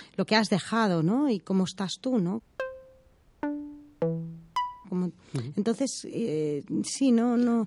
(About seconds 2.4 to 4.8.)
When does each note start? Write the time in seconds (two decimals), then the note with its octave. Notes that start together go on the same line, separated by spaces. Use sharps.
2.60 C5
3.43 D4
4.02 E3
4.56 B5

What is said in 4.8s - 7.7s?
Como- Entonces, eh, sí, no, no.